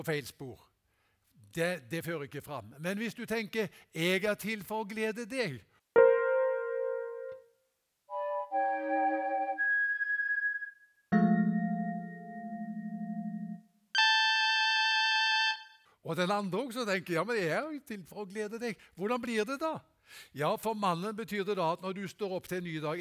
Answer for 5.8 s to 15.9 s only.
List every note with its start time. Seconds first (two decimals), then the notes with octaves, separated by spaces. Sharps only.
5.96 A#4 C5
8.10 D5 G#5 B5
8.51 D#4 C#5 G5
9.57 G#6
11.12 F3 G#3 A3 F5 A#6
13.95 A5 G6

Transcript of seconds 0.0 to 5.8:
feil spor. Det, det fører ikke fram. Men hvis du tenker 'jeg er til for å glede deg',